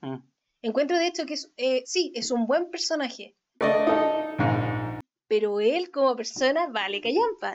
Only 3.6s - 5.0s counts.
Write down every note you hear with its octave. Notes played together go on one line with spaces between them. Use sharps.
A3 D5 D#5
D#4 A4
A#1 G#2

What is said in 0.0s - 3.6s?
Mm. Encuentro de hecho que es, eh, sí, es un buen personaje,